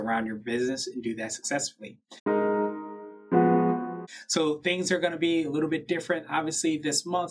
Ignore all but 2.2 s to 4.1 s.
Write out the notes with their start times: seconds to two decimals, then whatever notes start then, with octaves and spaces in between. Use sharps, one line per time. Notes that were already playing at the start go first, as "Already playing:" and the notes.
2.26 G#3 D#4 A#4
3.32 F3 G#3 B3 F#4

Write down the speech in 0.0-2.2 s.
around your business and do that successfully.